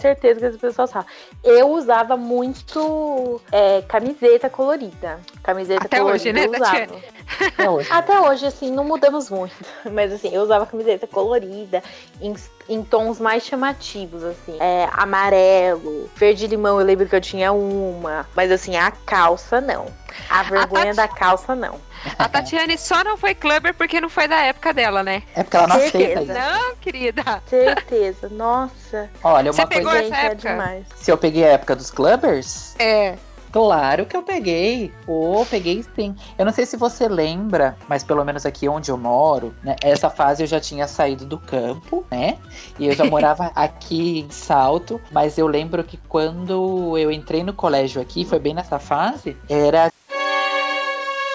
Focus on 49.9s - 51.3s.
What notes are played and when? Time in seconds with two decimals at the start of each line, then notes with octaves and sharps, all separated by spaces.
50.12 D4 G4 C#5
50.98 C#5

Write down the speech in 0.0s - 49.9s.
certeza que as pessoas falam. Eu usava muito é, camiseta colorida. Camiseta Até colorida hoje, né? Até hoje. Até hoje, assim, não mudamos muito. Mas assim, eu usava camiseta colorida, em, tons mais chamativos, assim. É, amarelo, verde limão, eu lembro que eu tinha uma. Mas assim, a calça não. A vergonha Tati- da calça não. A Tatiane só não foi clubber porque não foi da época dela, né? É porque ela não aceita Certeza. isso. Não, querida. Certeza. Nossa. Olha, Você uma pegou coisa. essa Gente, é época? demais. Se eu peguei a época dos clubbers, É. Claro que eu peguei. Pô, peguei sim. Eu não sei se você lembra, mas pelo menos aqui onde eu moro, né? Essa fase eu já tinha saído do campo, né? E eu já morava aqui em Salto. Mas eu lembro que quando eu entrei no colégio aqui, foi bem nessa fase, era